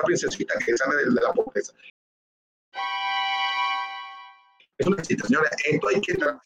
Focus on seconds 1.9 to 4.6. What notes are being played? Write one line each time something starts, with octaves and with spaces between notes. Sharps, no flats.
G5 B5 C#6